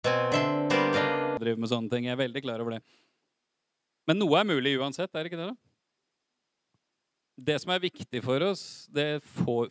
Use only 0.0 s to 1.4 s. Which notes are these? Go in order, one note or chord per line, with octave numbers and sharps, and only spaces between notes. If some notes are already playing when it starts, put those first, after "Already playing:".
B2 C4 G#5
D3 E5 C6
G3 A#3 B3 A#4 C5 D5
C#3 D4 D#5 F5 G5